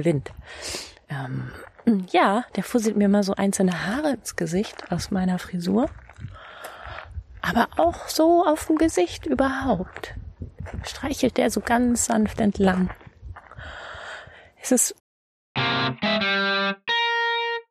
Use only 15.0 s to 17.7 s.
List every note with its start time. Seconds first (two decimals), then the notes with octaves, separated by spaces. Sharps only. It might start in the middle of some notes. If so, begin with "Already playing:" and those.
15.57 C3 A#3
16.03 G#3 E5
16.21 G3
16.89 A#4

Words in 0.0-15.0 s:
Wind. Ähm, ja, der fusselt mir mal so einzelne Haare ins Gesicht aus meiner Frisur aber auch so auf dem Gesicht überhaupt. Streichelt der so ganz sanft entlang. Es ist